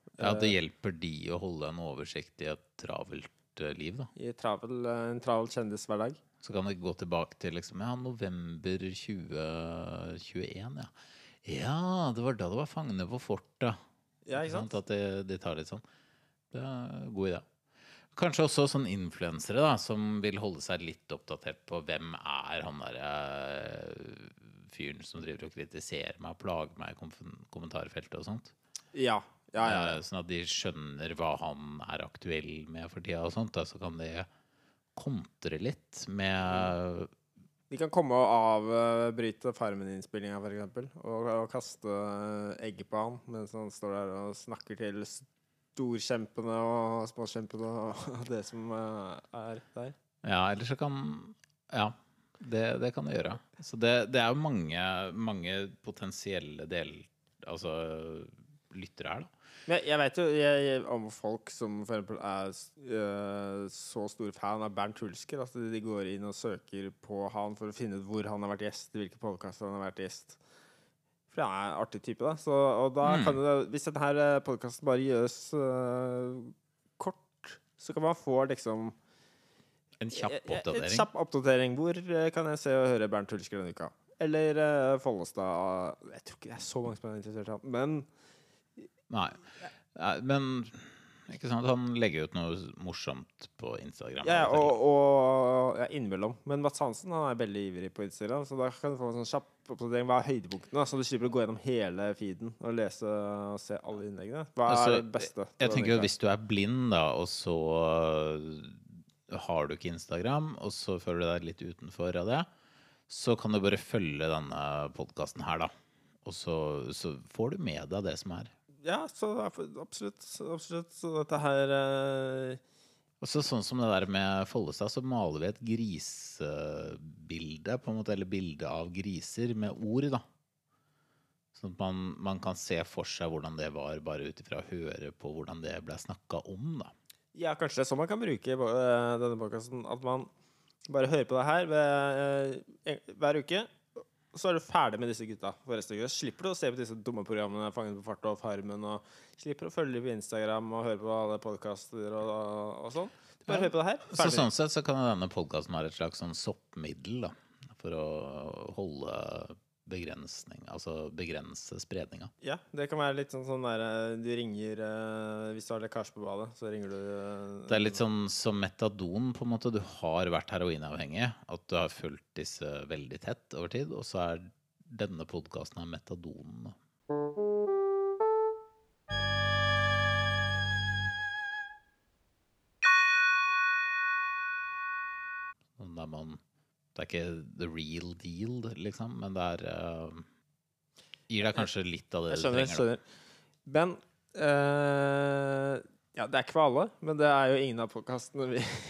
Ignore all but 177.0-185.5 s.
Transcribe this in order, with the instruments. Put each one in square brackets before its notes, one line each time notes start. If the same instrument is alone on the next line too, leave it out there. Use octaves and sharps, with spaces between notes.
[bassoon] D3
G#3
G4
A4
[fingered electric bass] G1 [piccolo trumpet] D5 [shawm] G#5 [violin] G#6
[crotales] C#6 F#6 A#6 D#7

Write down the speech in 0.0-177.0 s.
Ja, Det hjelper de å holde en oversikt i et travelt eh, liv, da. I travel, eh, en travel kjendishverdag. Så kan det gå tilbake til liksom, ja, november 2021, ja. Ja, det var da det var fangene på fortet. Ja, ikke sant? At de, de tar litt sånn. Det er en god idé. Kanskje også sånn influensere da, som vil holde seg litt oppdatert på hvem er han derre fyren som driver og kritiserer meg og plager meg i kommentarfeltet og sånt. Ja. Ja, ja, ja. Eh, Sånn at de skjønner hva han er aktuell med for tida og sånt. Da, så kan de kontre litt med De kan komme og avbryte Farmen-innspillinga, f.eks. Og, og kaste egg på han mens han står der og snakker til storkjempene og småkjempene og det som eh, er der. Ja, eller så kan Ja, det, det kan det gjøre. Så det, det er jo mange, mange potensielle del... Altså lyttere her, da. Men jeg vet jo jeg, jeg, om folk som for eksempel er øh, så stor fan av Bernt Hulsker at de går inn og søker på han for å finne ut hvor han har vært gjest, i hvilke podkaster han har vært gjest. For han er en artig type, da. Så, og da kan det, hvis denne podkasten bare gjøres øh, kort, så kan man få liksom En kjapp En oppdatering. kjapp oppdatering. Hvor eh, kan jeg se og høre Bernt Hulsker denne uka? Eller uh, Follestad Jeg tror ikke det er så mange som er interessert i ham, Men Nei. Men ikke sant, han legger ut noe morsomt på Instagram. Ja, og, og ja, innimellom. Men Mats Hansen han er veldig ivrig på Instagram, så da kan du få en sånn kjapp oppdatering. Hva er høydepunktene? Så du slipper å gå gjennom hele feeden og lese og se alle innleggene. Hva Altså, er det beste? Jeg tenker jo Hvis du er blind, da, og så øh, har du ikke Instagram, og så føler du deg litt utenfor av det, så kan du bare følge denne podkasten her, da. Og så, så får du med deg det som er. Ja, så absolutt. Absolutt. Så dette her eh, Også sånn som det der med Follestad, så maler vi et grisebilde, på en måte, eller bilde av griser med ord, da. Sånn at man, man kan se for seg hvordan det var, bare ut ifra å høre på hvordan det ble snakka om, da. Ja, kanskje det er sånn man kan bruke eh, denne podkasten. At man bare hører på det her eh, hver uke. Og så er du ferdig med disse gutta. for resten av uka. Slipper du å se på disse dumme programmene Fangen på fart og Farmen. Og slipper å følge på Instagram og høre på alle podkaster og, og sånn. Du bare hører på det her. Så sånn sett så kan denne podkasten være et slags sånn soppmiddel, da. For å holde begrensning, altså begrense spredninga. Ja, det kan være litt sånn, sånn der eh, Du ringer eh, Hvis du har lekkasje på badet, så ringer du eh, Det er litt sånn som metadon, på en måte. Du har vært heroinavhengig. At du har fulgt disse veldig tett over tid. Og så er denne podkasten av metadonen.